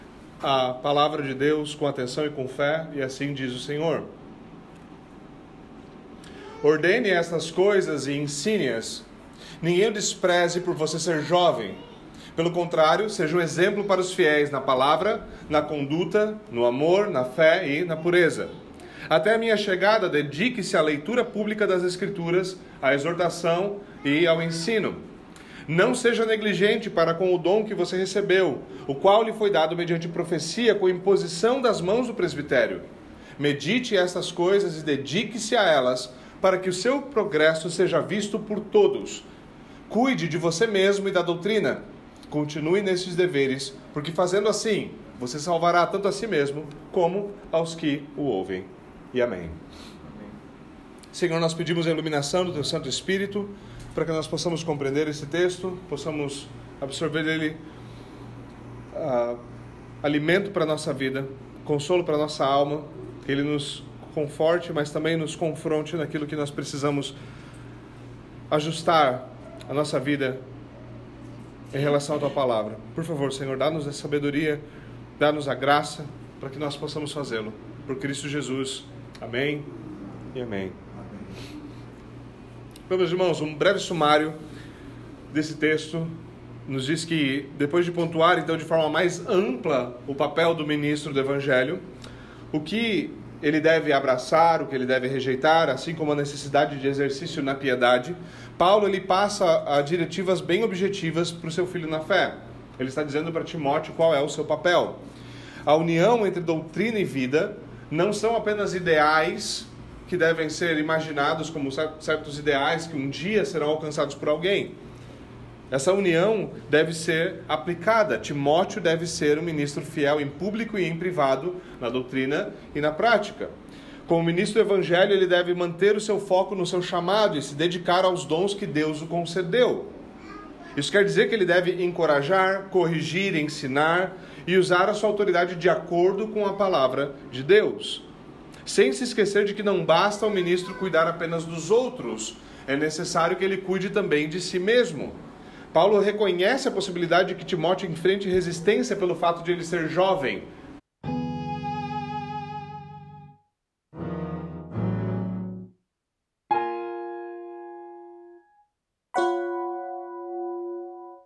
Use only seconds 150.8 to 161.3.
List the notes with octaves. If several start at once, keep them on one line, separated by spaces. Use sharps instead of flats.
G1 E2 B3 G#4
E2 D#3 F3
A1 E2 A2 E3 F#3
F4 A#4 G#5
F4 C#5 F#5 B5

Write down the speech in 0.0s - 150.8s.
a palavra de Deus com atenção e com fé, e assim diz o Senhor. Ordene estas coisas e ensine-as. Ninguém despreze por você ser jovem. Pelo contrário, seja um exemplo para os fiéis na palavra, na conduta, no amor, na fé e na pureza. Até a minha chegada, dedique-se à leitura pública das Escrituras, à exortação e ao ensino. Não seja negligente para com o dom que você recebeu, o qual lhe foi dado mediante profecia com imposição das mãos do presbitério. Medite estas coisas e dedique-se a elas, para que o seu progresso seja visto por todos. Cuide de você mesmo e da doutrina. Continue nesses deveres, porque fazendo assim, você salvará tanto a si mesmo como aos que o ouvem. E amém. amém. Senhor, nós pedimos a iluminação do teu Santo Espírito para que nós possamos compreender esse texto, possamos absorver ele uh, alimento para a nossa vida, consolo para a nossa alma, que ele nos conforte, mas também nos confronte naquilo que nós precisamos ajustar a nossa vida em relação à tua palavra. Por favor, Senhor, dá-nos a sabedoria, dá-nos a graça para que nós possamos fazê-lo. Por Cristo Jesus. Amém e amém. Então, meus irmãos, um breve sumário desse texto nos diz que, depois de pontuar, então, de forma mais ampla o papel do ministro do Evangelho, o que ele deve abraçar, o que ele deve rejeitar, assim como a necessidade de exercício na piedade, Paulo ele passa a diretivas bem objetivas para o seu filho na fé. Ele está dizendo para Timóteo qual é o seu papel. A união entre doutrina e vida não são apenas ideais que devem ser imaginados como certos ideais que um dia serão alcançados por alguém. Essa união deve ser aplicada. Timóteo deve ser um ministro fiel em público e em privado, na doutrina e na prática. Como ministro do Evangelho, ele deve manter o seu foco no seu chamado e se dedicar aos dons que Deus o concedeu. Isso quer dizer que ele deve encorajar, corrigir, ensinar e usar a sua autoridade de acordo com a palavra de Deus sem se esquecer de que não basta o ministro cuidar apenas dos outros, é necessário que ele cuide também de si mesmo. Paulo reconhece a possibilidade de que Timóteo enfrente resistência pelo fato de ele ser jovem,